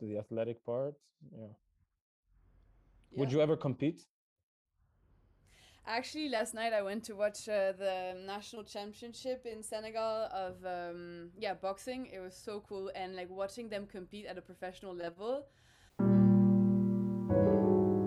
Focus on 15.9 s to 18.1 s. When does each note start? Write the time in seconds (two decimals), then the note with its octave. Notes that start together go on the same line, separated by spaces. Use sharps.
15.99 A#2 G3
17.29 G#2 E3 G3 B4 C#5
17.46 G4 A4
17.62 F#4 G#4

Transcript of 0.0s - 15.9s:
The athletic part. Yeah. Would you ever compete? Actually, last night I went to watch uh, the national championship in Senegal of um, yeah boxing. It was so cool, and like watching them compete at a professional level,